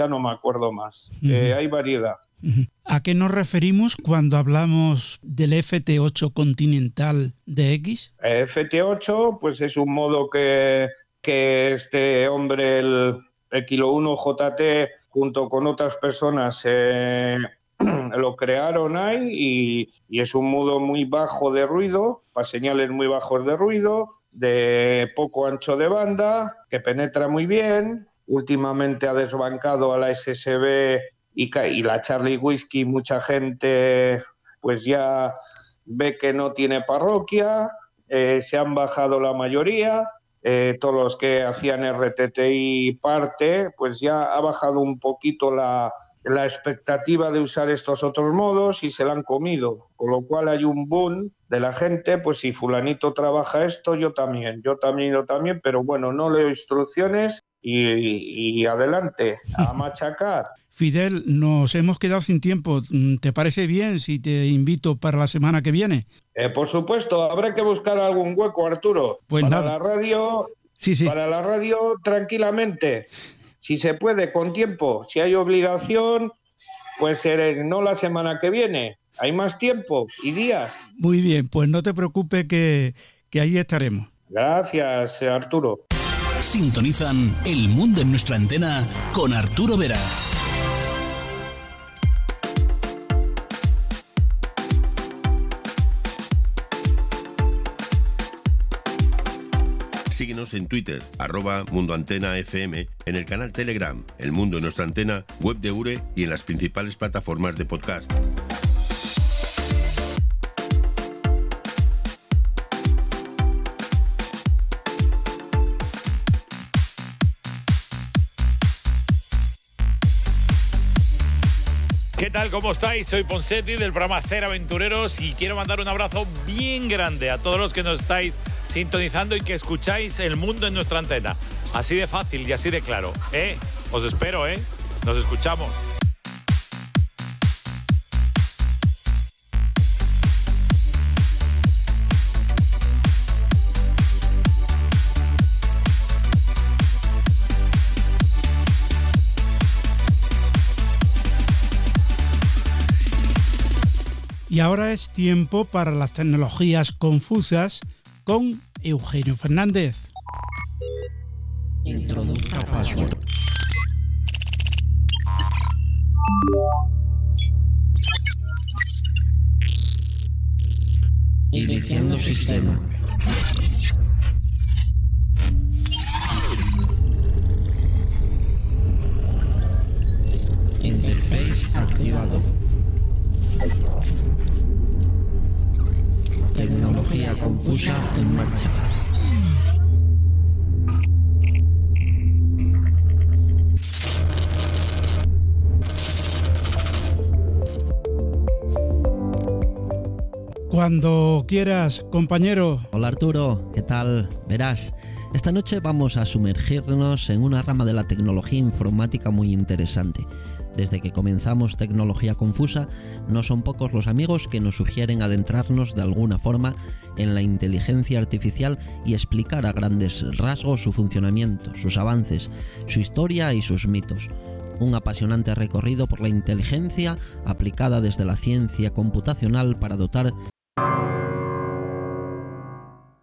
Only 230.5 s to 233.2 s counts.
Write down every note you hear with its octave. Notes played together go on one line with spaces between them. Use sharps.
G#1 F#2 C3 C6 D6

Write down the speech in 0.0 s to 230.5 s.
ya no me acuerdo más. Eh, hay variedad. ¿A qué nos referimos cuando hablamos del FT8 Continental DX? FT8 pues es un modo que, que este hombre, el, el Kilo 1 JT, junto con otras personas, eh, lo crearon ahí y, es un modo muy bajo de ruido, para señales muy bajos de ruido, de poco ancho de banda, que penetra muy bien. Últimamente ha desbancado a la SSB y, y la Charlie Whiskey, mucha gente pues ya ve que no tiene parroquia, eh, se han bajado la mayoría, eh, todos los que hacían RTTI parte, pues ya ha bajado un poquito la, la expectativa de usar estos otros modos y se la han comido, con lo cual hay un boom de la gente, pues si fulanito trabaja esto, yo también, yo también, yo también, pero bueno, no leo instrucciones y, adelante, a machacar. Fidel, nos hemos quedado sin tiempo. ¿Te parece bien si te invito para la semana que viene? Eh, por supuesto, habrá que buscar algún hueco, Arturo. Pues para la radio, sí, sí. para la radio tranquilamente si se puede, con tiempo. Si hay obligación, pues no la semana que viene. Hay más tiempo y días. Muy bien, pues no te preocupes que, que ahí estaremos. Gracias, Arturo. Sintonizan El Mundo en nuestra antena con Arturo Vera. Síguenos en Twitter, arroba Mundo Antena FM, en el canal Telegram, El Mundo en nuestra antena, web de URE y en las principales plataformas de podcast. ¿Qué tal? ¿Cómo estáis? Soy Ponsetti del programa Ser Aventureros y quiero mandar un abrazo bien grande a todos los que nos estáis sintonizando y que escucháis el mundo en nuestra antena. Así de fácil y así de claro. ¿Eh? Os espero, ¿eh? Nos escuchamos. Y ahora es tiempo para las tecnologías confusas con Eugenio Fernández. Introduzca password. Iniciando sistema. Cuando quieras, compañero. Hola Arturo, ¿qué tal? Verás, esta noche vamos a sumergirnos en una rama de la tecnología informática muy interesante desde que comenzamos Tecnología Confusa, no son pocos los amigos que nos sugieren adentrarnos de alguna forma en la inteligencia artificial y explicar a grandes rasgos su funcionamiento, sus avances, su historia y sus mitos un apasionante recorrido por la inteligencia aplicada desde la ciencia computacional para dotar